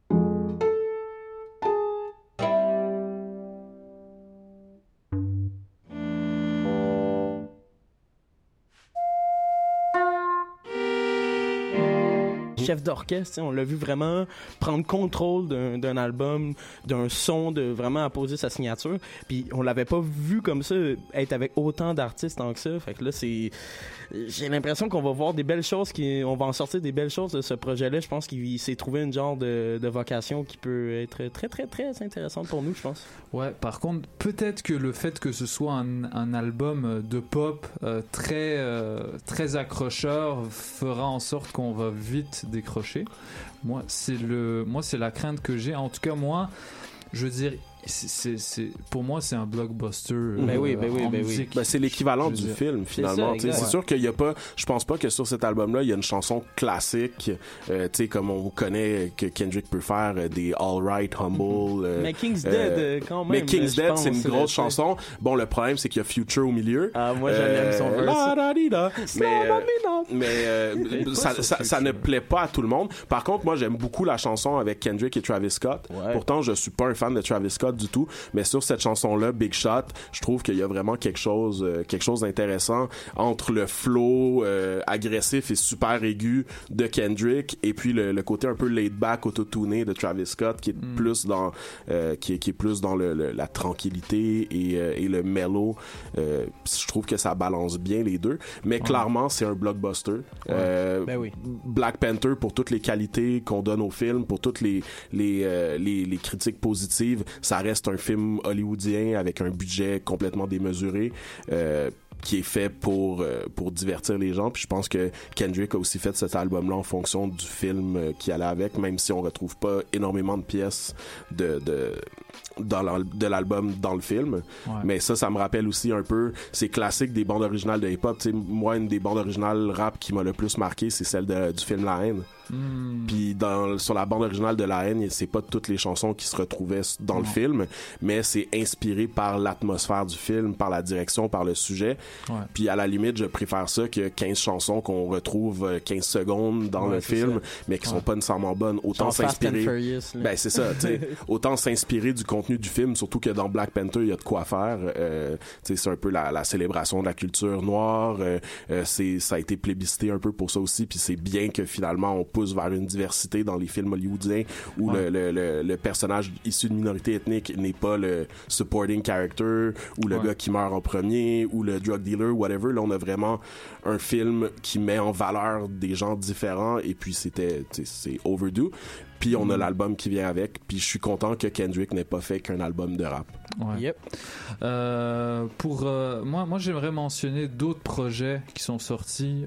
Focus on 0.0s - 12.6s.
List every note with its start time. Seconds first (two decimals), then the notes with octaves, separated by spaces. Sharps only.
0.10 F2 G#3
0.61 A4
1.62 G#4 A5
2.39 G3 C4 E4
5.12 G2
5.88 E2 A3 D4
6.65 G2
8.96 F5
9.94 F4
10.68 B3 G4 A#4
11.71 D#3 G3 A#3 F4